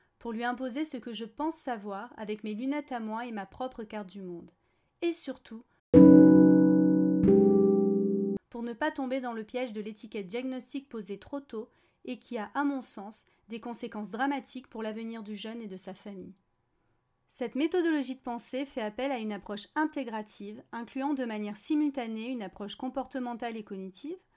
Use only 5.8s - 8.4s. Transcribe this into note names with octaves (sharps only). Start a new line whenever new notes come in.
F#3 C#4 D#4 B4
G#3 G4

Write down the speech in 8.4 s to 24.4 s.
pour ne pas tomber dans le piège de l'étiquette diagnostique posée trop tôt et qui a, à mon sens, des conséquences dramatiques pour l'avenir du jeune et de sa famille. Cette méthodologie de pensée fait appel à une approche intégrative, incluant de manière simultanée une approche comportementale et cognitive,